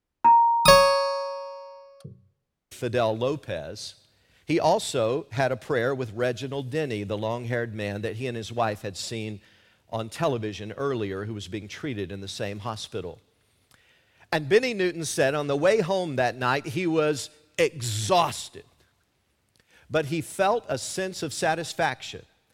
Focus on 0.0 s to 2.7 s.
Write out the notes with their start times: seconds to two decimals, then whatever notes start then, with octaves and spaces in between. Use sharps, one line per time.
0.24 A#5
0.66 C#5 D#6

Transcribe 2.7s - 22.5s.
Fidel Lopez, He also had a prayer with Reginald Denny, the long haired man that he and his wife had seen on television earlier, who was being treated in the same hospital. And Bennie Newton said on the way home that night, he was exhausted, but he felt a sense of satisfaction